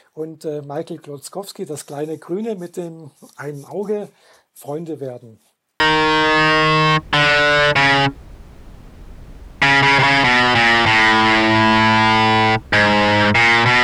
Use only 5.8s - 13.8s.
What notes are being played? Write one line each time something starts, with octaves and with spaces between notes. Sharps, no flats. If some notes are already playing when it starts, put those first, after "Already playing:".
Already playing: D#3
D3
C#3
C#3
C#3
C3
C#3
B2
A#2
A2
G#2
A#2
B2